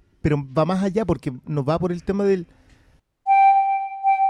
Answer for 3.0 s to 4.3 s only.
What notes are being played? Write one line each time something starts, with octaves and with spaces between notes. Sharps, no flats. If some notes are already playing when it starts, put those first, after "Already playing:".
G5
G5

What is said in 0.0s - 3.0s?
pero va más allá porque nos va por el tema del,